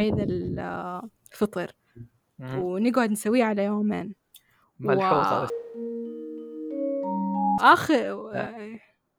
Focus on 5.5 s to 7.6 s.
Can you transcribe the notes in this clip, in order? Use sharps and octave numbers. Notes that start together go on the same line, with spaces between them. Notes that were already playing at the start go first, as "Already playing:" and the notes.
Already playing: A#4
A#3
D#4
D#4
C#4 C#5
G3 A#5
C#4 G#5